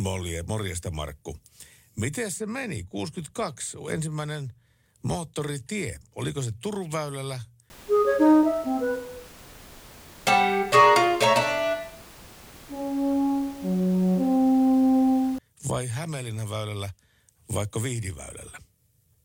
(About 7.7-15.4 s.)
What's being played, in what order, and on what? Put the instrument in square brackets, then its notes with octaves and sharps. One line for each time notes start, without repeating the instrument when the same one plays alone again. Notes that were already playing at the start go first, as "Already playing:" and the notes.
[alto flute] G#4
C#5
D#4
E5
C4
B4
[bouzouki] G3 G4 F#5 A5
D4 F#4 G#4 A#4
F4
A3 C#5 E5 A#5
D4 E5
[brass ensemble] C#4
F#3
C4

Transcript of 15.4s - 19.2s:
vai Hämeenlinnan väylällä vaikka Vihdin väylällä?